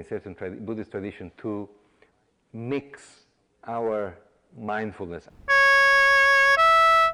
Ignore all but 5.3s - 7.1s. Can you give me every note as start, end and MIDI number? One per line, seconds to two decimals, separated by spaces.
5.50 6.55 73
6.57 7.07 76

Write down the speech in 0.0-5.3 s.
in certain Buddhist tradition, to mix our mindfulness,